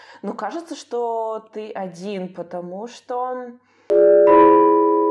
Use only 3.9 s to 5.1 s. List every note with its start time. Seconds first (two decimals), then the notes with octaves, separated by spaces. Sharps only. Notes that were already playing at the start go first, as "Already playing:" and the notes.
Already playing: F4 G#4 D5
4.27 E4 G#4 C5 B5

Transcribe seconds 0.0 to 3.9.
ну, кажется, что ты один, потому что